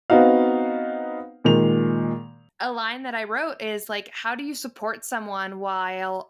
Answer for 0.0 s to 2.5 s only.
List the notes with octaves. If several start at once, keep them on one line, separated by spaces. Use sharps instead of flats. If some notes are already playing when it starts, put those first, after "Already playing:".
B3 C4 D#4 F#4 F5
A#2 D#3 G#3 F7